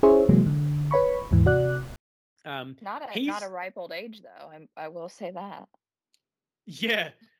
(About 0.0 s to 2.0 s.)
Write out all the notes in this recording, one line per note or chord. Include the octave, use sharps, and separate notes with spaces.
C#4 E4 G#4 C5 C#5 E5
C3 E3 F#3 G#3 A#3
D3
B4 C#5 B5 C#6
D#2 G#2 E3
C3 F#4 D5 F#6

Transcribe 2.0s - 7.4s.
Um, Not a not a ripe old age though. I, I will say that. Yeah.